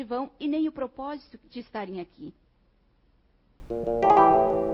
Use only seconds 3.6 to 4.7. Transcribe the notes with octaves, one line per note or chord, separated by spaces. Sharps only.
A#2
A#2
A2 G4
G#4
E3 G4
A2
E3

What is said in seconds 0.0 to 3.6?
vão, e nem o propósito de estarem aqui.